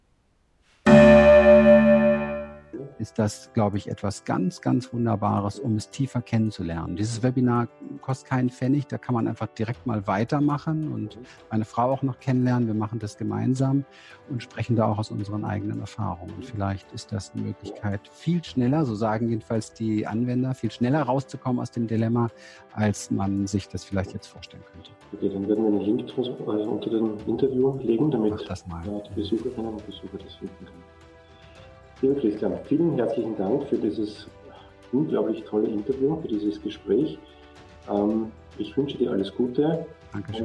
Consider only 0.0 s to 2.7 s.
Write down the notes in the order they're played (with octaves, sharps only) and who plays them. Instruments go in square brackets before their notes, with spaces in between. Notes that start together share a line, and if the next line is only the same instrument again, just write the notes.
[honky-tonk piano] D2 [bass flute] D5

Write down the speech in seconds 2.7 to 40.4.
ist das, glaube ich, etwas ganz, ganz Wunderbares, um es tiefer kennenzulernen. Dieses Webinar kostet keinen Pfennig. Da kann man einfach direkt mal weitermachen und meine Frau auch noch kennenlernen. Wir machen das gemeinsam und sprechen da auch aus unseren eigenen Erfahrungen. Und vielleicht ist das eine Möglichkeit, viel schneller, so sagen jedenfalls die Anwender, viel schneller rauszukommen aus dem Dilemma, als man sich das vielleicht jetzt vorstellen könnte. Okay, dann werden wir einen Link Link unter dem Interview legen, damit die Besucherinnen und Besucher das finden können. Lieber Christian, vielen herzlichen Dank für dieses unglaublich tolle Interview, für dieses Gespräch. Ähm, ich wünsche dir alles Gute Dankeschön.